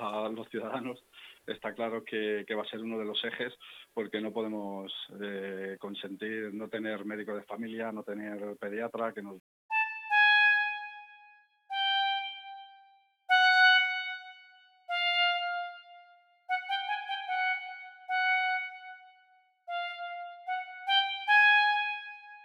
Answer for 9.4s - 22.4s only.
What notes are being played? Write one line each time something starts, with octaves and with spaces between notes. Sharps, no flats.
A5
G#5
G5
F#5
F5
F#5
G5
G#5
G5
F#5
F#5
F5
F#5
G5
G#5